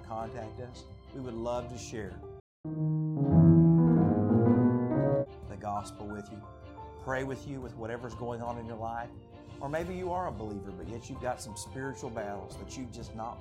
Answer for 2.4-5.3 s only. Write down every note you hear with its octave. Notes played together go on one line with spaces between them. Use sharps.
D#3
C#3
D#3
E2 E3
B3
A#3
G#2 G#3
A#2 A#3
B2 B3
D#4
C#3 C#4